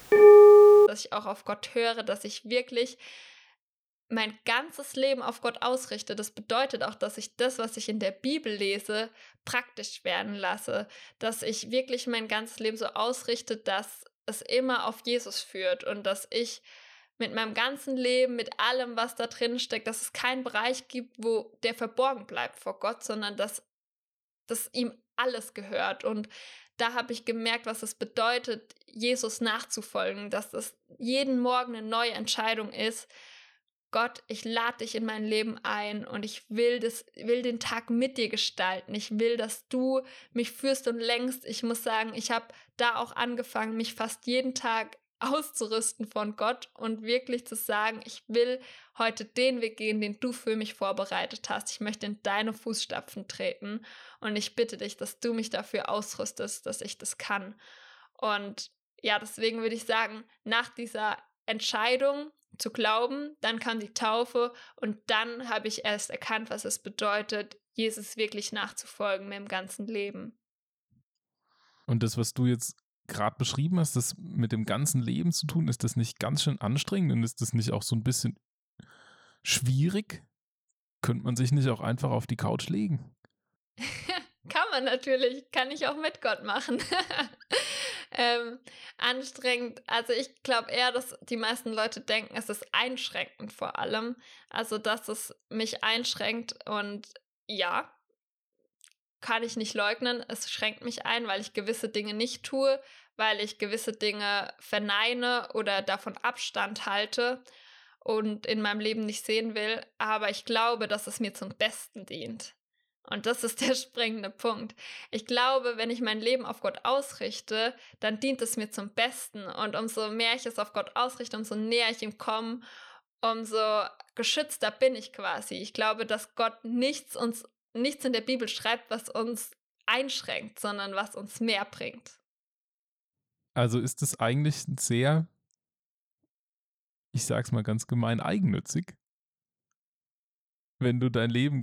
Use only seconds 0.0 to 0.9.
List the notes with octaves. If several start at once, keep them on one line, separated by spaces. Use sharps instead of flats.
G#4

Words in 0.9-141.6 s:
dass ich auch auf Gott höre, dass ich wirklich mein ganzes Leben auf Gott ausrichte. Das bedeutet auch, dass ich das, was ich in der Bibel lese, praktisch werden lasse, dass ich wirklich mein ganzes Leben so ausrichte, dass es immer auf Jesus führt und dass ich mit meinem ganzen Leben, mit allem, was da drin steckt, dass es keinen Bereich gibt, wo der verborgen bleibt vor Gott, sondern dass, dass ihm alles gehört. Und da habe ich gemerkt, was es bedeutet, Jesus nachzufolgen, dass es jeden Morgen eine neue Entscheidung ist, Gott, ich lade dich in mein Leben ein und ich will das, will den Tag mit dir gestalten. Ich will, dass du mich führst und lenkst. Ich muss sagen, ich habe da auch angefangen, mich fast jeden Tag auszurüsten von Gott und wirklich zu sagen, ich will heute den Weg gehen, den du für mich vorbereitet hast. Ich möchte in deine Fußstapfen treten und ich bitte dich, dass du mich dafür ausrüstest, dass ich das kann. Und ja, deswegen würde ich sagen, nach dieser Entscheidung zu glauben, dann kam die Taufe und dann habe ich erst erkannt, was es bedeutet, Jesus wirklich nachzufolgen mit dem ganzen Leben. Und das, was du jetzt gerade beschrieben hast, das mit dem ganzen Leben zu tun, ist das nicht ganz schön anstrengend und ist das nicht auch so ein bisschen schwierig? Könnte man sich nicht auch einfach auf die Couch legen? Kann man natürlich, kann ich auch mit Gott machen. ähm, anstrengend. Also ich glaube eher, dass die meisten Leute denken, es ist einschränkend vor allem. Also dass es mich einschränkt und ja, kann ich nicht leugnen. Es schränkt mich ein, weil ich gewisse Dinge nicht tue, weil ich gewisse Dinge verneine oder davon Abstand halte und in meinem Leben nicht sehen will. Aber ich glaube, dass es mir zum Besten dient. Und das ist der springende Punkt. Ich glaube, wenn ich mein Leben auf Gott ausrichte, dann dient es mir zum Besten. Und umso mehr ich es auf Gott ausrichte, umso näher ich ihm komme, umso geschützter bin ich quasi. Ich glaube, dass Gott nichts uns nichts in der Bibel schreibt, was uns einschränkt, sondern was uns mehr bringt. Also ist es eigentlich sehr, ich sag's mal ganz gemein, eigennützig, wenn du dein Leben